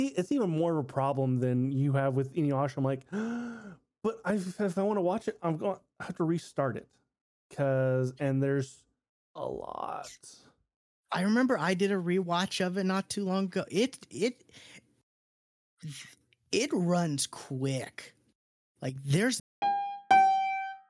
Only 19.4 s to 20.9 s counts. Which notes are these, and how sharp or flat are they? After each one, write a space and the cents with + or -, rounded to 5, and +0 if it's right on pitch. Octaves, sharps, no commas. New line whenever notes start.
G5 +40
G5 -25